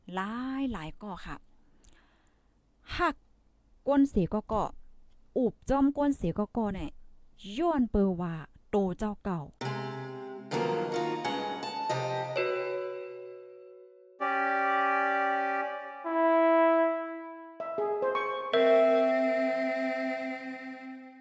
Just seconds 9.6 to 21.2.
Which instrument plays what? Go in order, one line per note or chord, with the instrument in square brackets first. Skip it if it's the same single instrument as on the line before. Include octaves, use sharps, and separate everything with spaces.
[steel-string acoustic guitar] C3 G#3
G2 D#3 F3 F#3 A3 A#3
D#4 F4 F#4
G2 G#3 C#4 F#5
A5
F2 C3 G4 D#5
[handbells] F#4 B4 C#5
[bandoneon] C#4 G4 D5
[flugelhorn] E4
[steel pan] E5
G#4
C5
C#6
[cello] C4 [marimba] A#4 [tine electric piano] E5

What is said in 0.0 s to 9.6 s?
หลายหลายก็ค่ะหักก้นเสียก็ก็อุบจอมก้นเสียก็ก็เนี่ยย้อนเปอว่าโตเจ้าเก่า